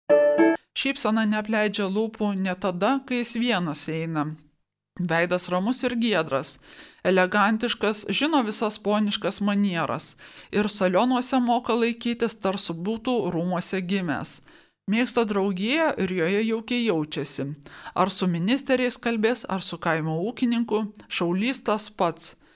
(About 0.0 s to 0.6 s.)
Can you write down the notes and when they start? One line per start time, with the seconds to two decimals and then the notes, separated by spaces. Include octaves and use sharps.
0.09 D4 A4 D5
0.38 E4 A4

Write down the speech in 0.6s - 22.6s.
šypsena neapleidžia lūpų ne tada, kai jis vienas eina. Veidas ramus ir giedras, elegantiškas, žino visas poniškas manieras ir salionuose moka laikytis tarsi būtų rūmuose gimęs. Mėgsta draugiją ir joje jaukiai jaučiasi. Ar su ministeriais kalbės, ar su kaimo ūkininku, šaulys tas pats.